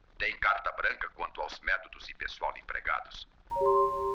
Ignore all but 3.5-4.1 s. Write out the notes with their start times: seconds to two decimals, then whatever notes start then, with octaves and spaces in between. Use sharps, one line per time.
3.51 A#5
3.56 C#5
3.61 G4
3.66 C6